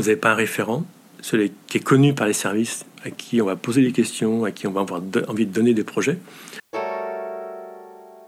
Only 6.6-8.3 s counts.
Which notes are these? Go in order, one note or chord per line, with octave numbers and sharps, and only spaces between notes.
G3 A3 F#4 A4 A#4 C#5